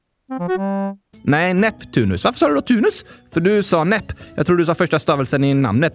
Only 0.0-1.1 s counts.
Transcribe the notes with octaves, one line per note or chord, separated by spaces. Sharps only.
C4
F3
F#4
G3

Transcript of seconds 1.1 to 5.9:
Nej, Neptunus. Varför sa du då Tunus? För du sa Nepp. Jag tror du sa första stavelsen i namnet.